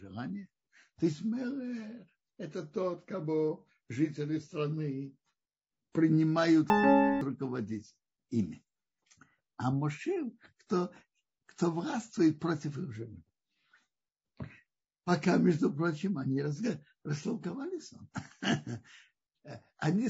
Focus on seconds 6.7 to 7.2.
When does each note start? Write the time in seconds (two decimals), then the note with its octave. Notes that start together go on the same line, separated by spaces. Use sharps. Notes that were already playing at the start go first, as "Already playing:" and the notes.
Already playing: G#3 A5
6.83 C#4